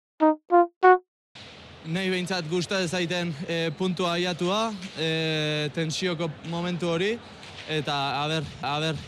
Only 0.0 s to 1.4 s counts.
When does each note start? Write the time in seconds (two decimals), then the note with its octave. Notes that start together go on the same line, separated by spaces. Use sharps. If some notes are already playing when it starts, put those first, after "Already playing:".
0.21 D#4
0.52 F4
0.83 F#4